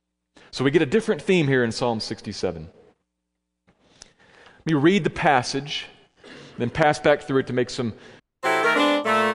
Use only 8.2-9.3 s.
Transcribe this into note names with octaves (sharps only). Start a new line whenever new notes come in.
C3 F#3 C4 E4 G4 A4
D#3 A3 A#4
G#3 B3 C4 D4
A#2 A3